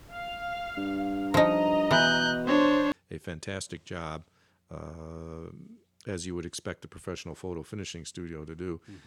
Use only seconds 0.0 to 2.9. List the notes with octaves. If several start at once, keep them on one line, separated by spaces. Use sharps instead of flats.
F5
G2
F3 D#4 D#5 A#5
B2 E3 F#6 G6
D4 C5 C#5